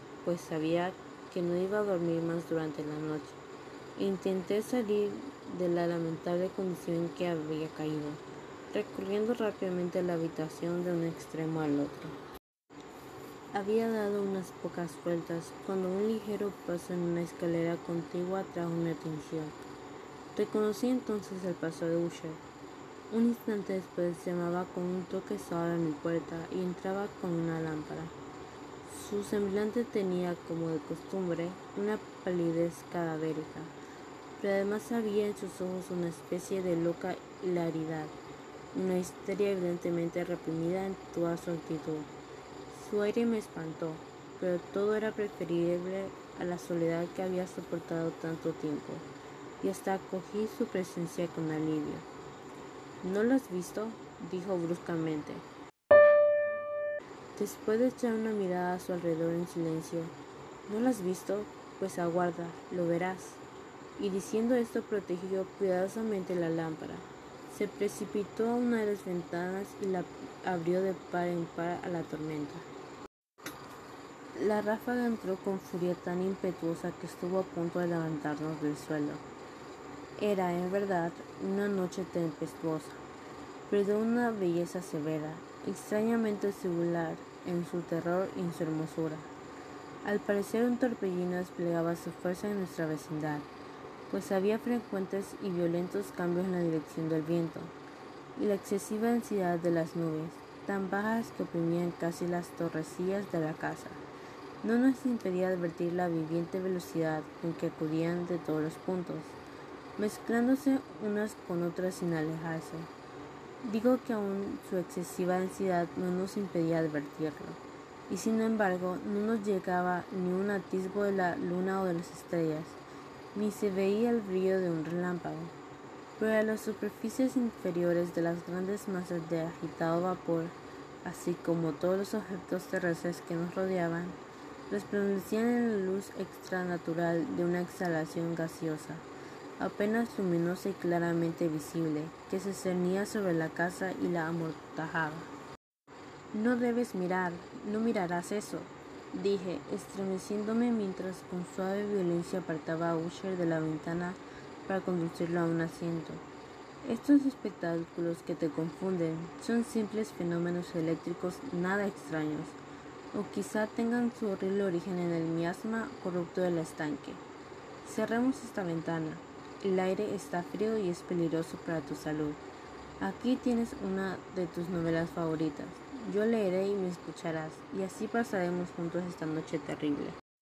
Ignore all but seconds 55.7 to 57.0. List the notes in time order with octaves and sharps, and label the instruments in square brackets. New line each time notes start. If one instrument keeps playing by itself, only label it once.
[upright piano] D5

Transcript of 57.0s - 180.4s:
Después de echar una mirada a su alrededor en silencio, ¿no lo has visto? Pues aguarda, lo verás. Y diciendo esto protegió cuidadosamente la lámpara. Se precipitó a una de las ventanas y la abrió de par en par a la tormenta. La ráfaga entró con furia tan impetuosa que estuvo a punto de levantarnos del suelo. Era, en verdad, una noche tempestuosa, pero de una belleza severa, extrañamente singular en su terror y en su hermosura. Al parecer un torbellino desplegaba su fuerza en nuestra vecindad, pues había frecuentes y violentos cambios en la dirección del viento, y la excesiva densidad de las nubes, tan bajas que oprimían casi las torrecillas de la casa no nos impedía advertir la viviente velocidad con que acudían de todos los puntos, mezclándose unas con otras sin alejarse. Digo que aún su excesiva densidad no nos impedía advertirlo, y sin embargo no nos llegaba ni un atisbo de la luna o de las estrellas, ni se veía el brillo de un relámpago. Pero a las superficies inferiores de las grandes masas de agitado vapor, así como todos los objetos terrestres que nos rodeaban, resplandecían en la luz extranatural de una exhalación gaseosa, apenas luminosa y claramente visible, que se cernía sobre la casa y la amortajaba. No debes mirar, no mirarás eso, dije, estremeciéndome mientras con suave violencia apartaba a Usher de la ventana para conducirlo a un asiento. Estos espectáculos que te confunden son simples fenómenos eléctricos nada extraños o quizá tengan su horrible origen en el miasma corrupto del estanque. Cerremos esta ventana. El aire está frío y es peligroso para tu salud. Aquí tienes una de tus novelas favoritas. Yo leeré y me escucharás, y así pasaremos juntos esta noche terrible.